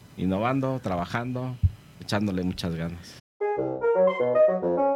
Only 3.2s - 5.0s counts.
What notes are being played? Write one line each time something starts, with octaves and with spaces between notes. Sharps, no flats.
G#4
C2
A#4
F#3
C6
B2
D#5
F#3
F2
C#4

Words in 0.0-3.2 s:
innovando, trabajando, echándole muchas ganas.